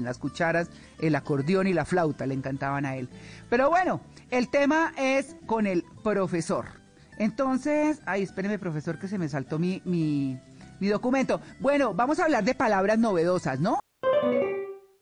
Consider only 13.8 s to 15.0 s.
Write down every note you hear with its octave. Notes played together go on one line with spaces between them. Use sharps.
C5
D5
B3
C#5
G4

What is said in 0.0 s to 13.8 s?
Las cucharas, el acordeón y la flauta le encantaban a él. Pero bueno, el tema es con el profesor. Entonces, ay, espéreme, profesor, que se me saltó mi, mi, mi documento. Bueno, vamos a hablar de palabras novedosas, ¿no?